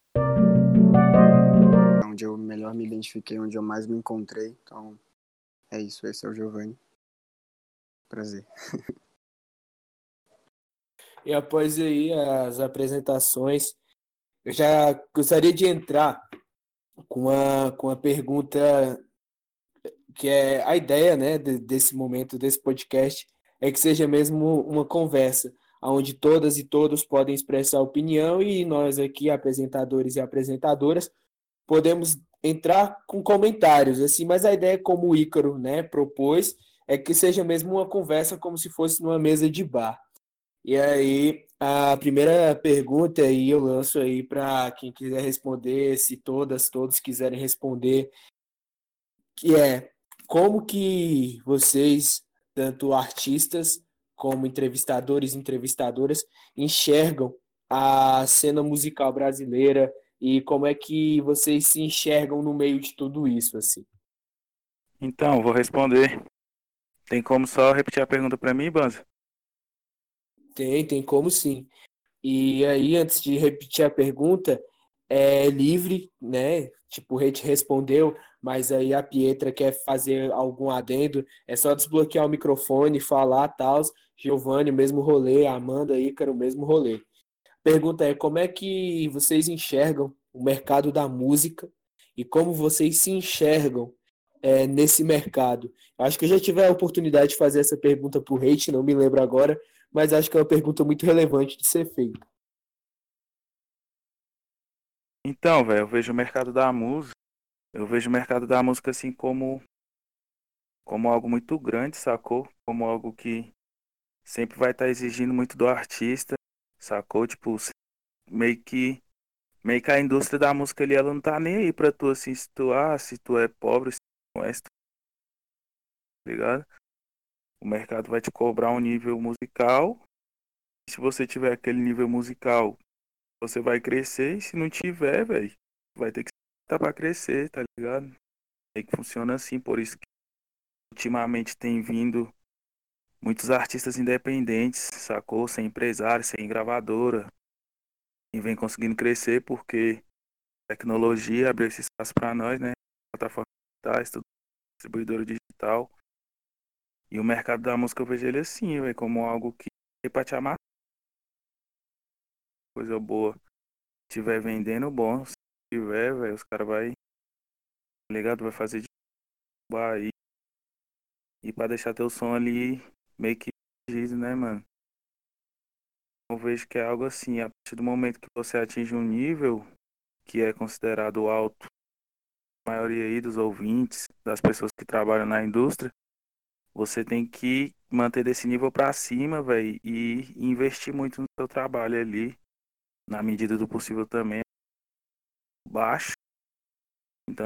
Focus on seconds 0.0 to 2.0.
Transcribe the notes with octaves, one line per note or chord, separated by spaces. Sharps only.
C3 A#4 D5
F#3 A3
C3
F#3 A3
C3 D5 F#5
F#3 A3 C5 D#5
C3
F#3 A3
C5
F#3 A#4 D5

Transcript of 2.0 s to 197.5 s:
onde eu melhor me identifiquei, onde eu mais me encontrei. Então, é isso. Esse é o Giovanni. Prazer. E após aí as apresentações, eu já gostaria de entrar com uma, com uma pergunta que é a ideia né, desse momento, desse podcast, é que seja mesmo uma conversa, onde todas e todos podem expressar opinião e nós aqui, apresentadores e apresentadoras, podemos entrar com comentários, assim, mas a ideia, como o Ícaro né, propôs, é que seja mesmo uma conversa como se fosse numa mesa de bar. E aí, a primeira pergunta aí eu lanço aí para quem quiser responder, se todas, todos quiserem responder, que é como que vocês, tanto artistas como entrevistadores e entrevistadoras, enxergam a cena musical brasileira e como é que vocês se enxergam no meio de tudo isso, assim? Então, vou responder. Tem como só repetir a pergunta para mim, Banza? Tem, tem como sim. E aí, antes de repetir a pergunta, é livre, né? Tipo, o Rei respondeu, mas aí a Pietra quer fazer algum adendo, é só desbloquear o microfone, falar tal. Giovanni, o mesmo rolê, Amanda, Ícaro, o mesmo rolê. Pergunta é como é que vocês enxergam o mercado da música e como vocês se enxergam é, nesse mercado? Acho que eu já tive a oportunidade de fazer essa pergunta para o Hate, não me lembro agora, mas acho que é uma pergunta muito relevante de ser feita. Então, velho, eu vejo o mercado da música, eu vejo o mercado da música assim como como algo muito grande, sacou? Como algo que sempre vai estar tá exigindo muito do artista, sacou? Tipo, meio que meio que a indústria da música ali, ela não tá nem aí pra tu assim, se tu, ah, se tu é pobre, se tu não é, se tu... Tá ligado? O mercado vai te cobrar um nível musical. E se você tiver aquele nível musical, você vai crescer. E se não tiver, velho, vai ter que estar para crescer, tá ligado? É que funciona assim, por isso que ultimamente tem vindo muitos artistas independentes, sacou? Sem empresário, sem gravadora. E vem conseguindo crescer porque a tecnologia abriu esse espaço para nós, né? Plataforma digital, distribuidora digital. E o mercado da música eu vejo ele assim, como algo que é pra te amar. Coisa boa. Tiver vendendo, bom. Se tiver, velho, os caras vai. Tá ligado? Vai fazer de aí. E pra deixar teu som ali meio que né, mano? Eu vejo que é algo assim, a partir do momento que você atinge um nível que é considerado alto, maioria aí dos ouvintes, das pessoas que trabalham na indústria, você tem que manter desse nível para cima, velho, e investir muito no seu trabalho ali, na medida do possível também. Baixo. Então